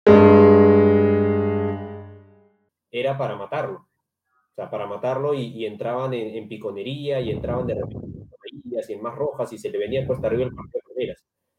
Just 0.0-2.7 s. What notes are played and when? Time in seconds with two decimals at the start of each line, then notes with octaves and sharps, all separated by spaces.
0.07 G2 G#3